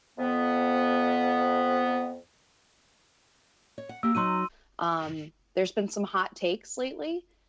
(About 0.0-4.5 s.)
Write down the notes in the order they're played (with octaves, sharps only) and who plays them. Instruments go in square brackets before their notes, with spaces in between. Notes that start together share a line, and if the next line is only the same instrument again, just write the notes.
[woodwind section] F2 B3
[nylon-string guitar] C#5
F#5
[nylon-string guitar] A#3 G4 [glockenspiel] E6
[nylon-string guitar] F#3 D#4 F#4 [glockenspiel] C6 D#7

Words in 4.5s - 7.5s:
Um, there's been some hot takes lately